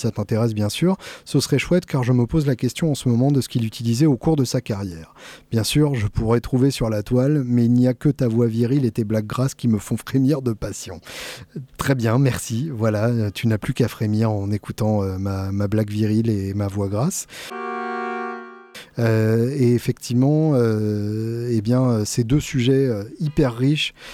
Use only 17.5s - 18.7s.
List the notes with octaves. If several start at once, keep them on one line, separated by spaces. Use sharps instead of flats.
A#3 F#4 G4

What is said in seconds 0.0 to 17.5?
ça t'intéresse bien sûr. Ce serait chouette car je me pose la question en ce moment de ce qu'il utilisait au cours de sa carrière. Bien sûr, je pourrais trouver sur la toile, mais il n'y a que ta voix virile et tes blagues grasses qui me font frémir de passion. Très bien, merci. Voilà, tu n'as plus qu'à frémir en écoutant euh, ma, ma blague virile et ma voix grasse.